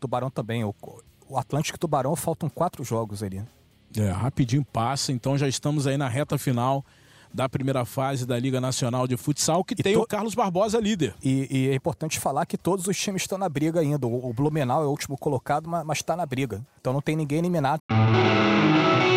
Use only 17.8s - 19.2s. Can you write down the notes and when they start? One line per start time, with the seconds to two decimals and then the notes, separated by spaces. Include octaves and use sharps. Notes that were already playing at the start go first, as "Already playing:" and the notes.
17.91 A2
18.08 A2
18.14 F#4
18.24 G#3 E4
18.41 G#3
18.58 D#3
18.75 F#3 E4
18.93 B2
19.00 F#4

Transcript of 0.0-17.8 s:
Tubarão também. O, o Atlântico e o Tubarão faltam quatro jogos ali. É, rapidinho passa, então já estamos aí na reta final da primeira fase da Liga Nacional de Futsal, que e tem to... o Carlos Barbosa líder. E, e, é importante falar que todos os times estão na briga ainda. O, Blumenau é o último colocado, mas está na briga. Então não tem ninguém eliminado,